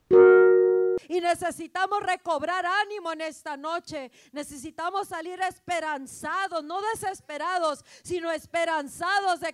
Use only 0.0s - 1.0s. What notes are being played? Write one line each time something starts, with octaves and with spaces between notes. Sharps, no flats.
F#4 A#4